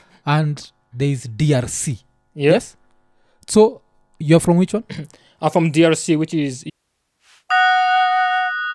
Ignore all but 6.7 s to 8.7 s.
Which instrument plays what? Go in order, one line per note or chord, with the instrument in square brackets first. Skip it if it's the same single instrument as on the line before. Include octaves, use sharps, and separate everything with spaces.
[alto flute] F#5 [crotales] D#6 F#6 A#6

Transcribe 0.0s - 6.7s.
and there is drc Yeah. yes so you're from which one I'm from DRC, which is